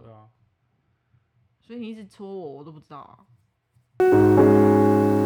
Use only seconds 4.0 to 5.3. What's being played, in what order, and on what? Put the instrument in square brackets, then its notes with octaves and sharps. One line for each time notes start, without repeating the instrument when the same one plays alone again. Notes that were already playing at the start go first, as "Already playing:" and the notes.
Already playing: [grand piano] F#4
G#2
G#3 C#4